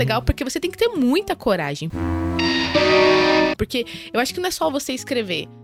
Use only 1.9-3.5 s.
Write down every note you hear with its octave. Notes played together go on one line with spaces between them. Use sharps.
F2 E4
E2 A#5
F2 G3 D#4 F#4 D5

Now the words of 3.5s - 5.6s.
Porque eu acho que não é só você escrever,